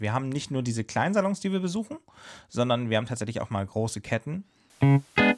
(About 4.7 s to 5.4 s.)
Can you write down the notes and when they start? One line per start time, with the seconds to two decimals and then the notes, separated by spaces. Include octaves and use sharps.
4.82 C#3
5.18 G#3 B3 D4 G#4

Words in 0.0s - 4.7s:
Wir haben nicht nur diese kleinen Salons, die wir besuchen, sondern wir haben tatsächlich auch mal große Ketten.